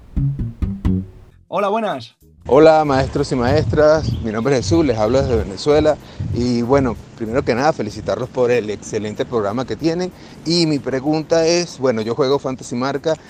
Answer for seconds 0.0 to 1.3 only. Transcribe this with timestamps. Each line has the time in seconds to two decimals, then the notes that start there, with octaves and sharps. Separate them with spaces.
0.17 C#3
0.39 A#2
0.62 G2
0.85 F#2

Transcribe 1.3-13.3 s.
Hola, buenas. Hola maestros y maestras, mi nombre es Jesús, les hablo desde Venezuela y bueno, primero que nada felicitarlos por el excelente programa que tienen y mi pregunta es, bueno, yo juego Fantasy Marca